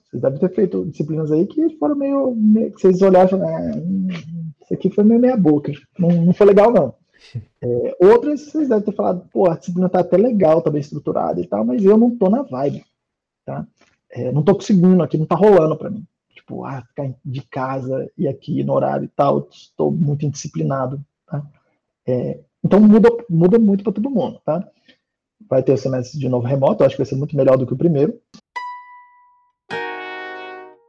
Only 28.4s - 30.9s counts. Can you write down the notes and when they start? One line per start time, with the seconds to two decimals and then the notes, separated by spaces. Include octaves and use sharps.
28.56 B5
29.71 C3 D#4 F#4 A#4 G#5